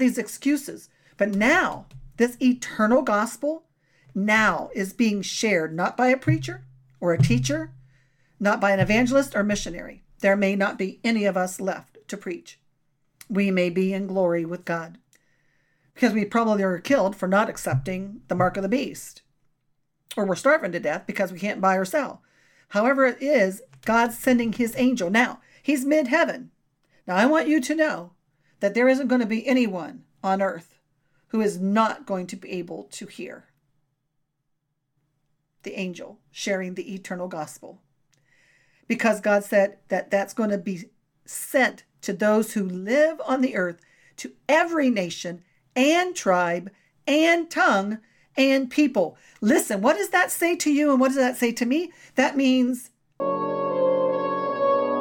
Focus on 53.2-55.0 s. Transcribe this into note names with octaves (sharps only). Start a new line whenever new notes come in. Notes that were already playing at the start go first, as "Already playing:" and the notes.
Already playing: C#3 F#3 A#3 D4 C#5
C5
C#5
B2 G#3 B3 D4 C#5